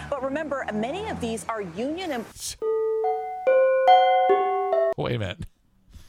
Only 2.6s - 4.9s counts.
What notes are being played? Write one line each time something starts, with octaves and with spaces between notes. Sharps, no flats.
A4
F#5
C5
F#5
G4
E5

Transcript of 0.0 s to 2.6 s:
But remember, many of these are union employees.